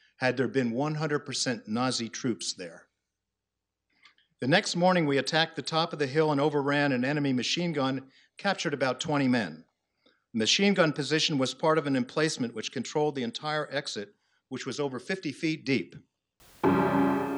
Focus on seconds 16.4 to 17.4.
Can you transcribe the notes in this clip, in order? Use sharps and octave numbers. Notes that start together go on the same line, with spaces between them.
C2 F#2 C#3 F3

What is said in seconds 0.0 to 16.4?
had there been 100% Nazi troops there. The next morning, we attacked the top of the hill and overran an enemy machine gun, captured about 20 men. Machine gun position was part of an emplacement which controlled the entire exit, which was over 50 feet deep.